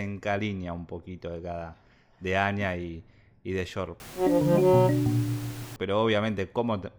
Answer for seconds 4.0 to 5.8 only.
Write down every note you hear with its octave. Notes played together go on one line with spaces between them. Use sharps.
F#3
F3 D4
D#3
D3 F3
G#3
F#3 F#4
B2
D4
A#2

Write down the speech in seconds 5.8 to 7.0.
Pero obviamente, ¿cómo,